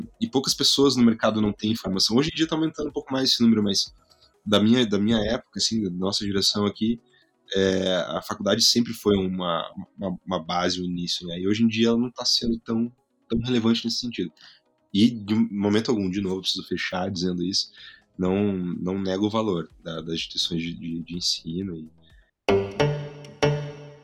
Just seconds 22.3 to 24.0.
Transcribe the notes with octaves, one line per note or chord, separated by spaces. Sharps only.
G2
D3
D3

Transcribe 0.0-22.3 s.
e poucas pessoas no mercado não têm informação. Hoje em dia está aumentando um pouco mais esse número, mas da minha, da minha época, assim, da nossa geração aqui, é, a faculdade sempre foi uma, uma, uma base, um início, né? E hoje em dia ela não está sendo tão, tão relevante nesse sentido. E, de momento algum, de novo, preciso fechar dizendo isso, não, não nego o valor da, das instituições de, de, de ensino e,